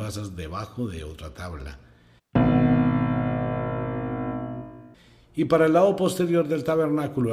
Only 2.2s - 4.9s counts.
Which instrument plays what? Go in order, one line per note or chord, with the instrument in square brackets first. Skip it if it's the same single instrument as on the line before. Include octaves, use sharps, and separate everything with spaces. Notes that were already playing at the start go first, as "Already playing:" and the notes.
[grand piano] G#1 [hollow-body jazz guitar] B2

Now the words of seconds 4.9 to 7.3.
y para el lado posterior del tabernáculo